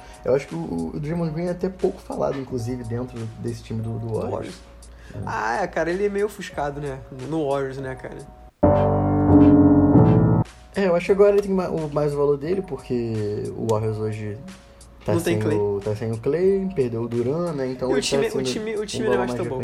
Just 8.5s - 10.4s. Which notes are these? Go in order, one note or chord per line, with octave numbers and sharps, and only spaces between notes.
G1 G2 D3 D5
F#1 F#2 D3
B1 A2 E3